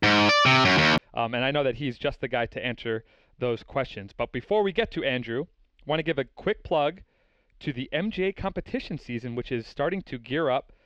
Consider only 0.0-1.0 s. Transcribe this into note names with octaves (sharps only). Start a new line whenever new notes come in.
G#2
D5
C3
F#2
D#2